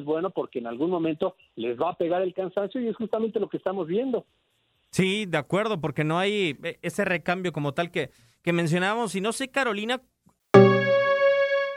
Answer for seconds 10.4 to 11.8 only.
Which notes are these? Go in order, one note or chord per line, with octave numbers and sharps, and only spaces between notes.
B2 G3 G4 C#5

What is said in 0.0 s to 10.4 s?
es bueno porque en algún momento les va a pegar el cansancio y es justamente lo que estamos viendo. Sí, de acuerdo, porque no hay ese recambio como tal que, que mencionábamos. Y no sé, Carolina,